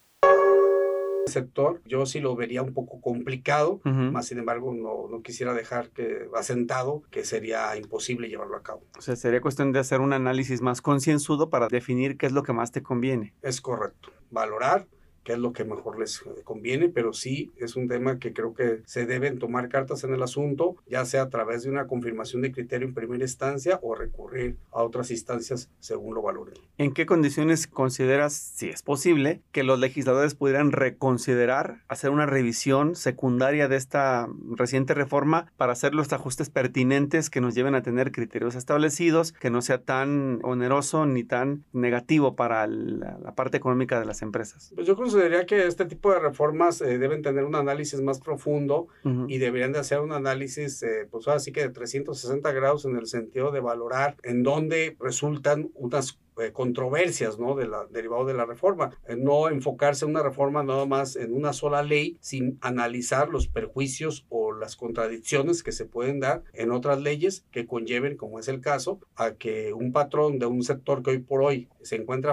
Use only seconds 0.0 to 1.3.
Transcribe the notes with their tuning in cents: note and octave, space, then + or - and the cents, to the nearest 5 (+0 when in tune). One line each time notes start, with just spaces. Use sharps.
G4 +0 A#4 +0 C#5 +15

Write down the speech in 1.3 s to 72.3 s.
sector, yo sí lo vería un poco complicado, más sin embargo no, no quisiera dejar que asentado que sería imposible llevarlo a cabo. O sea, sería cuestión de hacer un análisis más concienzudo para definir qué es lo que más te conviene. Es correcto, valorar qué es lo que mejor les conviene, pero sí es un tema que creo que se deben tomar cartas en el asunto, ya sea a través de una confirmación de criterio en primera instancia o recurrir a otras instancias según lo valoren. ¿En qué condiciones consideras, si es posible, que los legisladores pudieran reconsiderar hacer una revisión secundaria de esta reciente reforma para hacer los ajustes pertinentes que nos lleven a tener criterios establecidos, que no sea tan oneroso ni tan negativo para la, la parte económica de las empresas? Pues yo consideraría que este tipo de reformas eh, deben tener un análisis más profundo y deberían de hacer un análisis, eh, pues así que de 360 grados en el sentido de valorar en dónde resultan unas eh, controversias, ¿no? De la, derivado de la reforma. Eh, no enfocarse en una reforma nada más en una sola ley sin analizar los perjuicios o las contradicciones que se pueden dar en otras leyes que conlleven, como es el caso, a que un patrón de un sector que hoy por hoy se encuentra